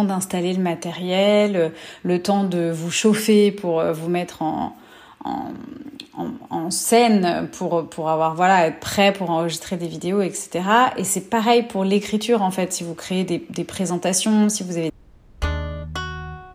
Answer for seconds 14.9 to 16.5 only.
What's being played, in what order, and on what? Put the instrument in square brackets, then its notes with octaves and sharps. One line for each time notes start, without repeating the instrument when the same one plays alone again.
[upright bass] D#2 [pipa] G#3 D4
[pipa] F#4